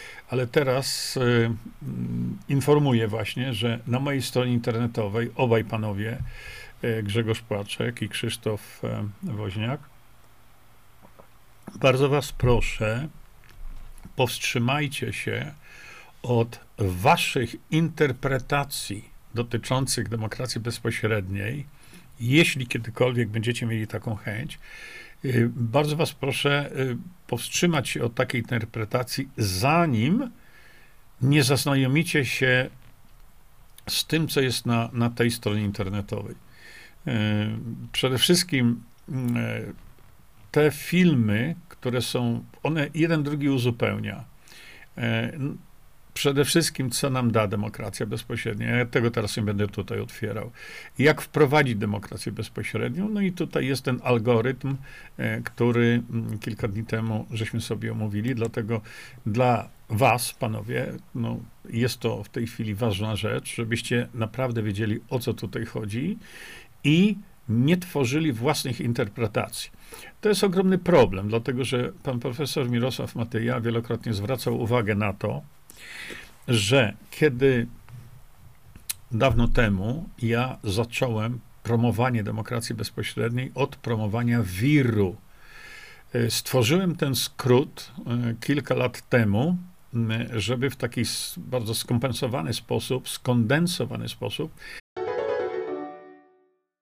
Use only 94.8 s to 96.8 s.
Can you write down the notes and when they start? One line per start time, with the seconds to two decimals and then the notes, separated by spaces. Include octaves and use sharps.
94.96 F#4 A4
95.07 G#4 B4
95.18 A4 C#5
95.28 G#4 B4
95.39 F#4 A4
95.53 F#4 A4
95.67 D4 F#4